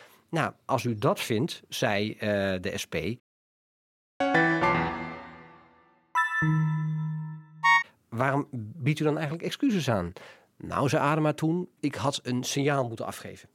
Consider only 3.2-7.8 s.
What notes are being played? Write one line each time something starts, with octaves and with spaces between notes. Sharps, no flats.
C#4 C#5 F#5
E3 B4 G5 A6 B6
B1 F4 C#5 A5 D6 C7
E2
B5 E6 A6
D#3
A#5 C#6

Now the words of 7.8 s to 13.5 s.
waarom biedt u dan eigenlijk excuses aan? Nou, zei Adema toen, ik had een signaal moeten afgeven.